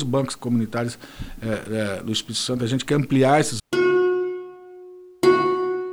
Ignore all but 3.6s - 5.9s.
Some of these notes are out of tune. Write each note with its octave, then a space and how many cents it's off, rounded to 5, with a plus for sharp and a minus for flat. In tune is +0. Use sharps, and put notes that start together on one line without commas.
F#4 -30
F#4 -10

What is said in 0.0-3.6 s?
bancos comunitários é, é, do Espírito Santo. A gente quer ampliar esses